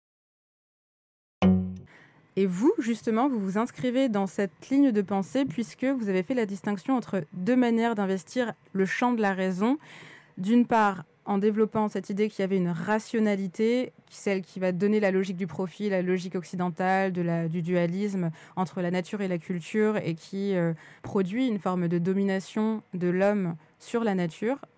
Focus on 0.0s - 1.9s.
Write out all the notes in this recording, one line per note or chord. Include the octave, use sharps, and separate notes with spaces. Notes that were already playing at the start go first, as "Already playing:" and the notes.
F#2